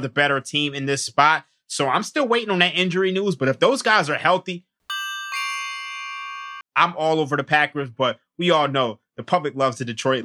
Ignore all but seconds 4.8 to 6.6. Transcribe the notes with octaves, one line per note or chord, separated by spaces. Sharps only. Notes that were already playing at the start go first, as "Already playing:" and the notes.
D6 G6 F#7
C#6 C7 D7 F7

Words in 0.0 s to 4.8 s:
the better team in this spot. So I'm still waiting on that injury news. But if those guys are healthy,